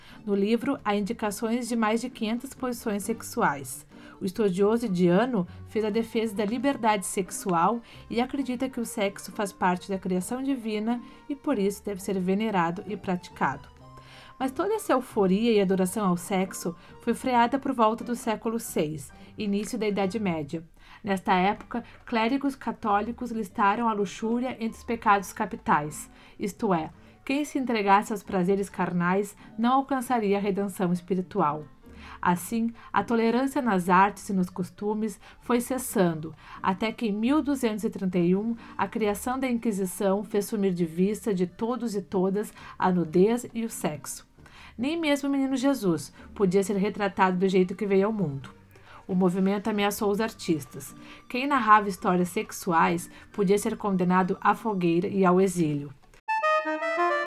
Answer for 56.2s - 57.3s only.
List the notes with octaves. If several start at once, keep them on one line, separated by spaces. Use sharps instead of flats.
A5
D#5
D#4
E5
F4
D5